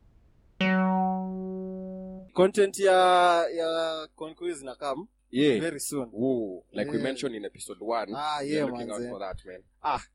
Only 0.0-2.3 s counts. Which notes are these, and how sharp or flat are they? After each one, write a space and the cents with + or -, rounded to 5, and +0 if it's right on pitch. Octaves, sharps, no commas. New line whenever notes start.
F#3 +25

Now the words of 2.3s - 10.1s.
content ya ya conquiz na kam Yeah. very soon Ooh, like we mentioned in episode one. Ah, yeah, looking out for that, man. ah